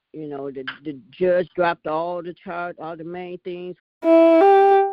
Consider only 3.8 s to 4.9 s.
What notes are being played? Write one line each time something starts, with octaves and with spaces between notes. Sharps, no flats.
E4
G4